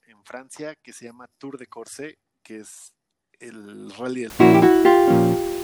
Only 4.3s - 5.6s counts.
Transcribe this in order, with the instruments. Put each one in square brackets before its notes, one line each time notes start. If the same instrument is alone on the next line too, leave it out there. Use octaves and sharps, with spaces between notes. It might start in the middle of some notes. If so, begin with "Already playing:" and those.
[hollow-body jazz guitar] A#2 F3 A#3 C#4 E4 F#4
G4
E4 F#4
F4 G4
A#2 F3 A#3 C#4